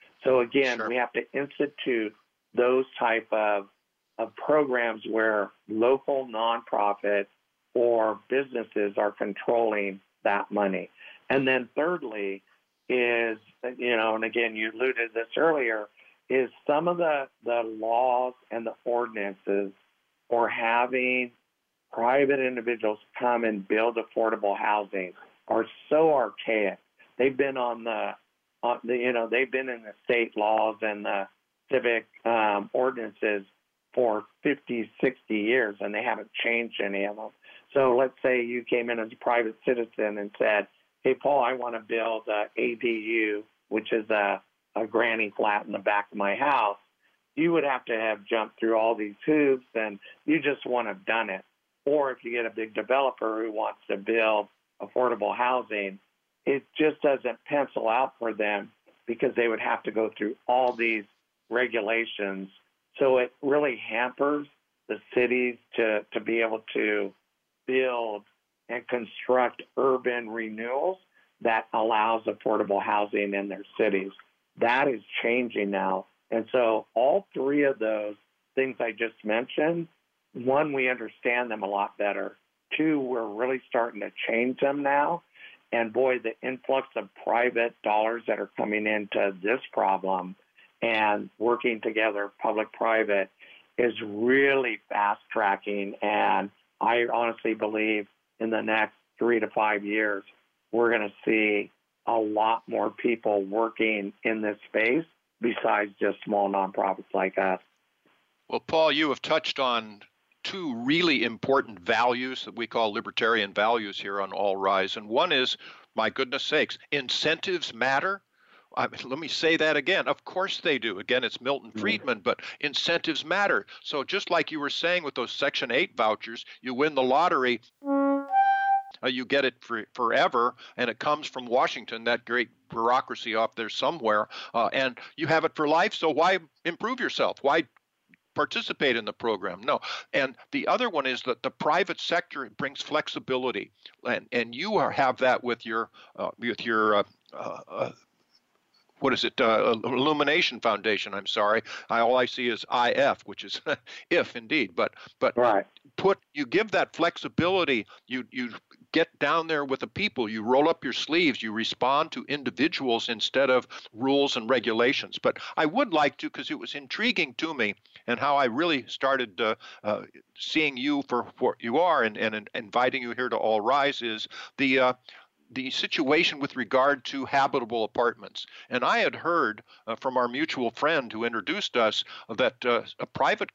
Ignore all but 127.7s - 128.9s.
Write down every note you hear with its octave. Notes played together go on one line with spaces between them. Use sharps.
C#4
G5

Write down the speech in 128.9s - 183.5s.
uh, you get it for, forever, and it comes from Washington, that great bureaucracy off there somewhere, uh, and you have it for life. So why improve yourself? Why participate in the program. No. And the other one is that the private sector brings flexibility, and and you are, have that with your uh, with your uh, uh, what is it? Uh, Illumination Foundation. I'm sorry. I, all I see is IF, which is if indeed. But but right. put you give that flexibility. You you get down there with the people. You roll up your sleeves. You respond to individuals instead of rules and regulations. But I would like to because it was intriguing to me and how I really started uh, uh, seeing you for what you are and, and, and inviting you here to All Rise is the uh, the situation with regard to habitable apartments. And I had heard uh, from our mutual friend who introduced us that uh, private